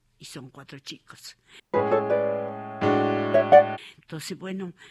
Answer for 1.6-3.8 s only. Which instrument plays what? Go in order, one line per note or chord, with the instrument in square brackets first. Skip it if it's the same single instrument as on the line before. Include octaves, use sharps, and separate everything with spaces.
[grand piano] A2 G#3 C#4 G#4 [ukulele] B4
[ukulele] A4 C#5
B4 D5
[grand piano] A2 G#3 D4 F#4
[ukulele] C#5 E5
D5 F#5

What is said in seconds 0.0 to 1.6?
y son cuatro chicos.